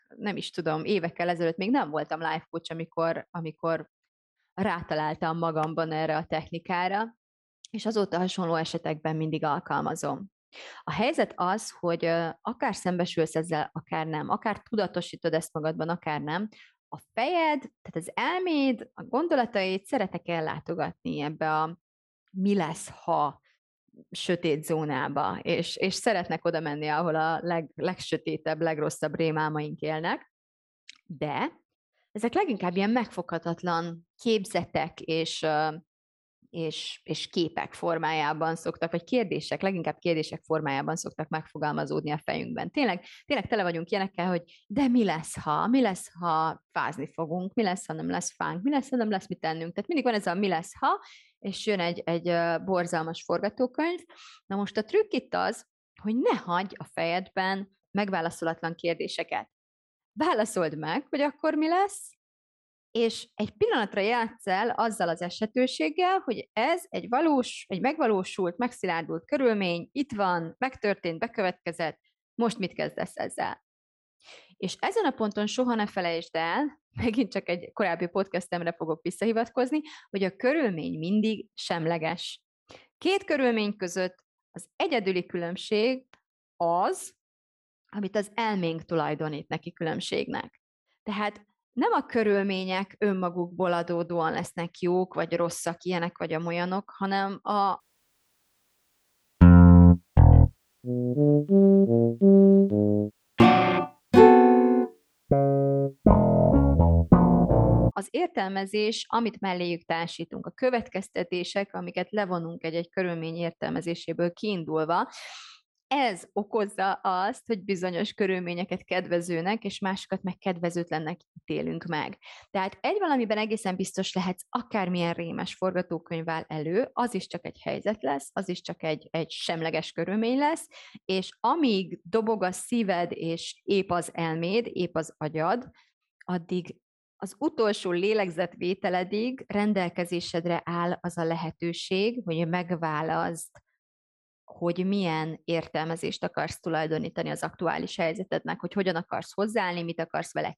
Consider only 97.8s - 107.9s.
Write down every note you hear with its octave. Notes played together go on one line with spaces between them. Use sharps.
F2
E1
B2
D3
G3
A#2
G3
G#2
F2 A#2 F3 F#3 D4 F#5
B3 C4 F#4 G#4 A4
C#3
E1 C2 G#3
C#2 C#4
E2
E1 D2 F3 B3
A#1 A2 D3 F3